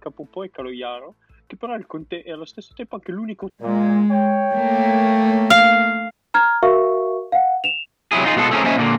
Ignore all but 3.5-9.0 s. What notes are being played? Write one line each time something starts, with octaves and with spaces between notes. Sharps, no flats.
A#2 G#3
C#5 G5
A3 A#3
F5
A#5 F6 G#6
F#4 A#4 E5 F5 C#6
F5 F#5
E7 F7
C3 F#3 E4 G#4
D#4 F4 G#4
B2 G#3 B3 F4 A4
A3 C4 C#4 G4 G#4 A#4
A#3 C#4 C5 D#5 E5 G#5
A#2 D3 A#3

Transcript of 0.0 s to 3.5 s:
campo un po' è Caloiaro, che però è, conte- è, allo stesso tempo anche l'unico